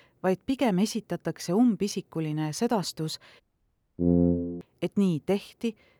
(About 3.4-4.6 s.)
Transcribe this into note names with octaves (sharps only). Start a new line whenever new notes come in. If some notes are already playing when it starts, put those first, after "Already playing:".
F2